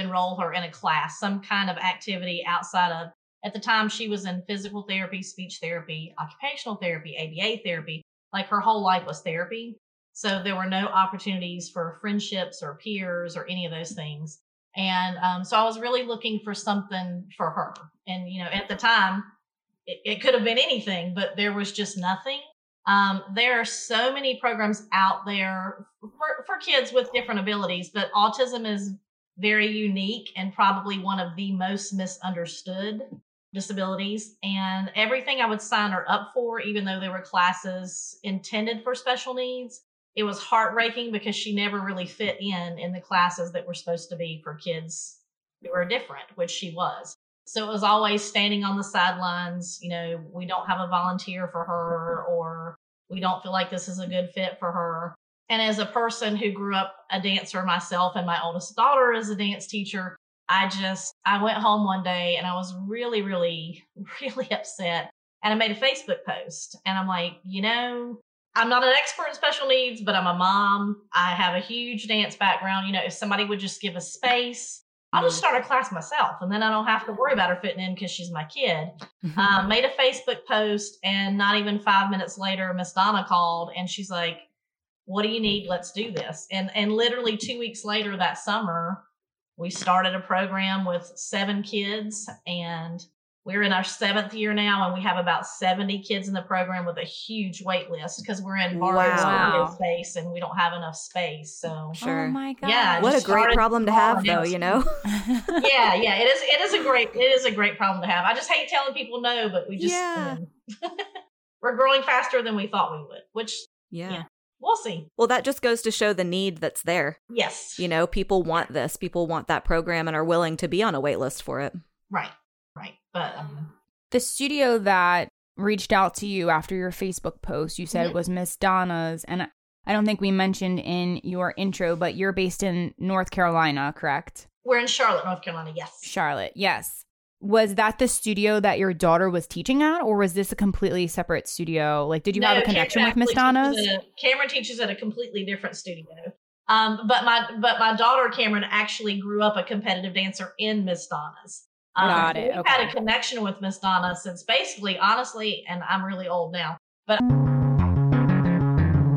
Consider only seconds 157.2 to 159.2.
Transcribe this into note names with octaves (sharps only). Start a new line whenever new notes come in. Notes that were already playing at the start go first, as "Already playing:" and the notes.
Already playing: B3
C#3
C#3
C#3
F2
C#3
C#3 B3
C#3 F#3
C#3 F3
C#3
F2 D#3
C#3